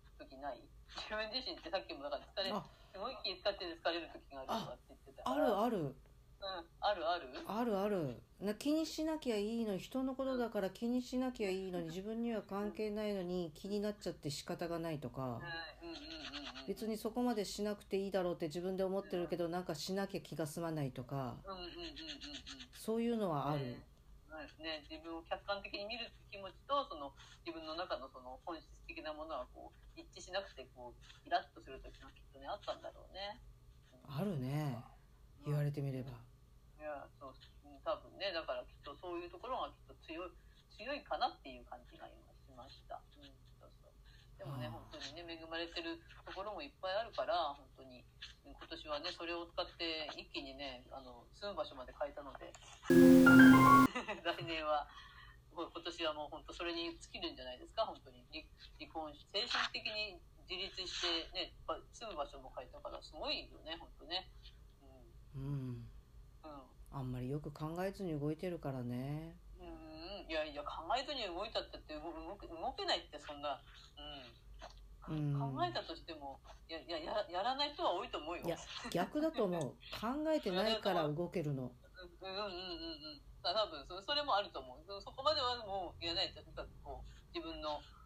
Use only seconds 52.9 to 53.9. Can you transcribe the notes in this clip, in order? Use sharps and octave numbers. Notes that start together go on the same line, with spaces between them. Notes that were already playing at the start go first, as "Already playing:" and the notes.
Already playing: C3 F3 G#6
C4
C3 F6
G6
C3 C6
C#6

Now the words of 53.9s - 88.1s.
来年はこ今年はもう本当それに尽きるんじゃないですか本当に。離離婚し精神的に自立してねば住む場所も変えたからすごいよね本当ね。うん。うん。うん。あんまりよく考えずに動いてるからね。うん。いやいや考えずに動いたって動けないってそんな、うん、うん。考えたとしてもいやいやややらない人は多いと思うよ。いや逆だと思う。考えてないから動けるの。うんうんうんうん多分そそれもあると思う。そそこまではもうやらない。となんかこう自分の